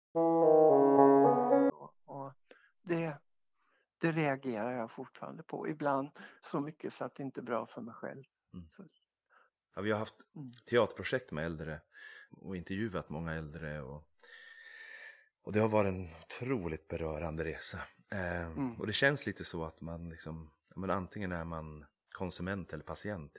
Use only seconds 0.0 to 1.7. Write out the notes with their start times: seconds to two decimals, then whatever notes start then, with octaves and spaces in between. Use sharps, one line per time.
0.16 E3
0.43 D#3
0.70 C#3
0.98 C#3
1.25 B3
1.51 C#4